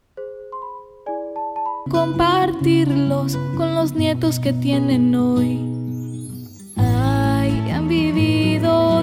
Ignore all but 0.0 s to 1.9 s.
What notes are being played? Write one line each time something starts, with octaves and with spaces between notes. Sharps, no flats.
G#4 C5
C6
B5
E4 G#4 D5 G#5
A5
A5
B5